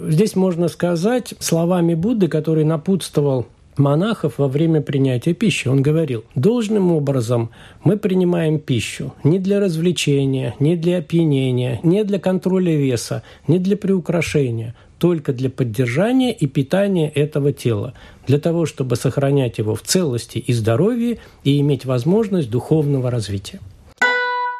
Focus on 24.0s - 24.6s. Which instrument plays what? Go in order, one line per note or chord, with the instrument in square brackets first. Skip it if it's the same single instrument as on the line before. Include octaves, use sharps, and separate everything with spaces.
[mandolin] B4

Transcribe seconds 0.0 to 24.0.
здесь можно сказать словами Будды, который напутствовал монахов во время принятия пищи. Он говорил, должным образом мы принимаем пищу не для развлечения, не для опьянения, не для контроля веса, не для приукрашения, только для поддержания и питания этого тела, для того, чтобы сохранять его в целости и здоровье и иметь возможность духовного развития.